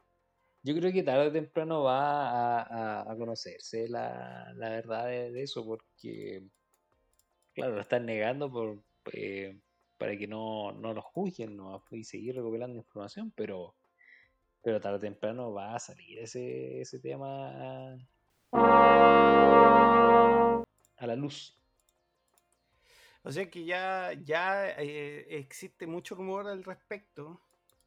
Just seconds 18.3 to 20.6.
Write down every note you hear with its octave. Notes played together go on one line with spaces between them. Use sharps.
C#2 A#3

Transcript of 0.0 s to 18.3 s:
Yo creo que tarde o temprano va a, a- a conocerse la, la verdad de, de eso, porque, claro, lo están negando por, eh, para que no, no lo juzguen ¿no? y seguir recopilando información, pero, pero tarde o temprano va a salir ese, ese tema a,